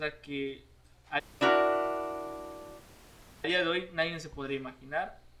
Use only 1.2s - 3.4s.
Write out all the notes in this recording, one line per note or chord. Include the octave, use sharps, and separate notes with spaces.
D4 E4 F#4 A#4